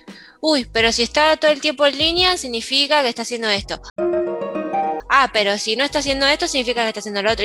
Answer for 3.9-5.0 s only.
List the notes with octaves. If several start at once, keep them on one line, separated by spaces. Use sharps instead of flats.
F4 D#5
D#5
A#4 C#5
C#5
D#4 D#5
G5
A#4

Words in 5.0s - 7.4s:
Ah, pero si no está haciendo esto, significa que está haciendo lo otro.